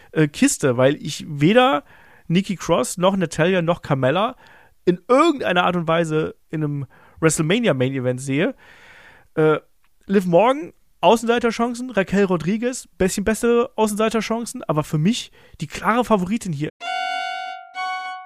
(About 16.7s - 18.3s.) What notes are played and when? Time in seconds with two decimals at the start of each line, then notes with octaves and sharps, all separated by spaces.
16.81 F5 F#5
17.74 F#5 C#6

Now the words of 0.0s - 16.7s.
äh, Kiste, weil ich weder Nikki Cross noch Natalia noch Carmella in irgendeiner Art und Weise in einem WrestleMania Main Event sehe. Äh, Liv Morgan, Außenseiterchancen, Raquel Rodriguez, bisschen bessere Außenseiterchancen, aber für mich die klare Favoritin hier